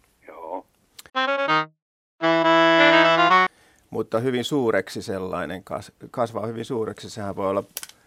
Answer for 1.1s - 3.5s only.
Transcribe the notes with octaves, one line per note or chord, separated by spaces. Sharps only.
C4
C#4
C#4
D#3 D#4
E3 E4
E3 E4
D4
D#4
E4
F4
F#3 F#4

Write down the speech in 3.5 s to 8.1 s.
Mutta hyvin suureksi sellainen, kas- kasvaa hyvin suureksi. Sehän voi olla